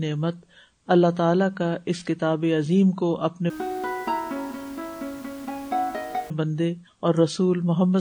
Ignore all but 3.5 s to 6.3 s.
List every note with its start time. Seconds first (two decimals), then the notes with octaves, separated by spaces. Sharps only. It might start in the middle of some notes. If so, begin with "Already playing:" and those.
Already playing: D#4
3.60 F#4
3.83 B4
4.07 E4 A#5
4.31 C#4
4.54 C#4
4.77 E4
5.01 C#4
5.24 C#4
5.47 C#4 G#5
5.71 E4 F#5
5.95 A#4 D#5
6.15 F#5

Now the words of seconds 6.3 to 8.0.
بندے اور رسول محمد